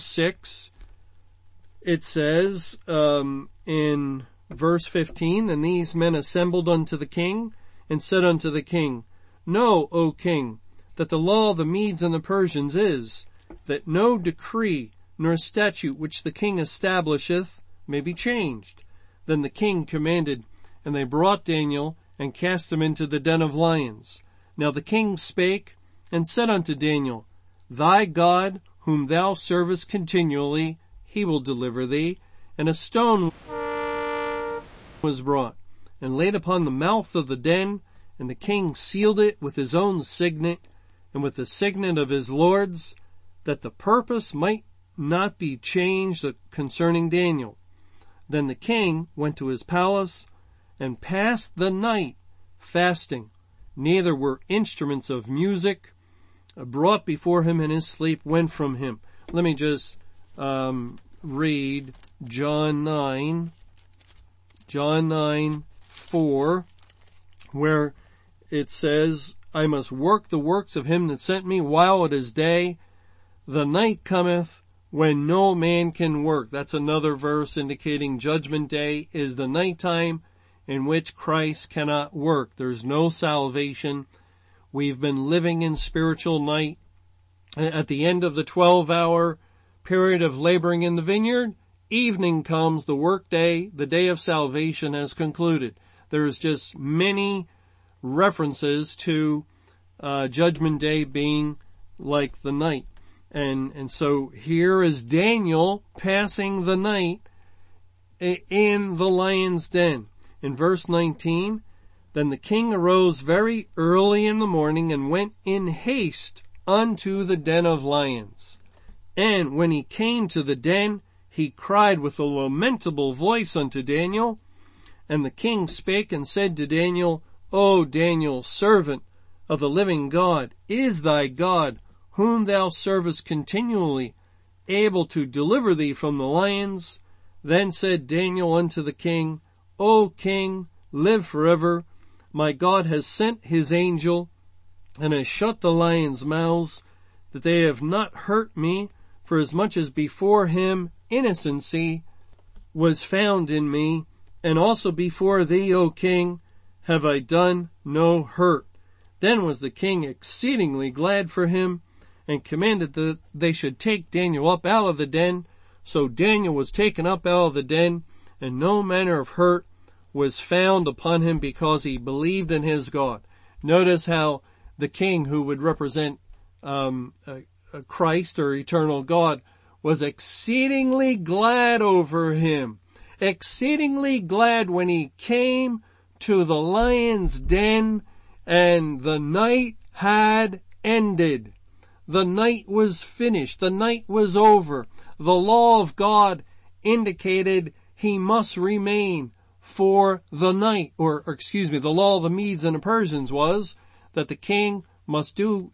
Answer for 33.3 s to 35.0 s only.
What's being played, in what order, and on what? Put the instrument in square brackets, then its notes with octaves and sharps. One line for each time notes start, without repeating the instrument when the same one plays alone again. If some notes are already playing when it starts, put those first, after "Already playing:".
[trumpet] D4 [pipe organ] A#4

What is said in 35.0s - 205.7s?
was brought and laid upon the mouth of the den, and the king sealed it with his own signet and with the signet of his lords, that the purpose might not be changed concerning Daniel. Then the king went to his palace and passed the night fasting. Neither were instruments of music brought before him, and his sleep went from him. Let me just um, read John nine, John nine four, where it says, I must work the works of him that sent me while it is day. The night cometh when no man can work. That's another verse indicating judgment day is the nighttime in which Christ cannot work. There's no salvation. We've been living in spiritual night. At the end of the 12 hour period of laboring in the vineyard, evening comes, the work day, the day of salvation has concluded. There's just many references to uh, Judgment Day being like the night. And, and so here is Daniel passing the night in the lion's den. In verse 19, then the king arose very early in the morning and went in haste unto the den of lions. And when he came to the den, he cried with a lamentable voice unto Daniel. And the king spake and said to Daniel, O Daniel, servant of the living God, is thy God, whom thou servest continually, able to deliver thee from the lions? Then said Daniel unto the king, O king, live forever. My God has sent his angel and has shut the lions' mouths that they have not hurt me for as much as before him innocency was found in me and also before thee, O king, have I done no hurt. Then was the king exceedingly glad for him and commanded that they should take Daniel up out of the den. So Daniel was taken up out of the den and no manner of hurt was found upon him because he believed in his God. Notice how the king who would represent um, a, a Christ or eternal God was exceedingly glad over him. Exceedingly glad when he came to the lion's den and the night had ended. The night was finished. The night was over. The law of God indicated he must remain for the night, or, or, excuse me, the law of the Medes and the Persians was that the king must do